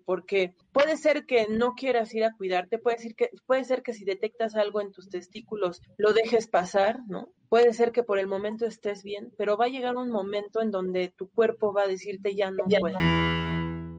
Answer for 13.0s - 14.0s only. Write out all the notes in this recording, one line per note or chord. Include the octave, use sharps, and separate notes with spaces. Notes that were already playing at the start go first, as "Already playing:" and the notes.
Already playing: E2 E3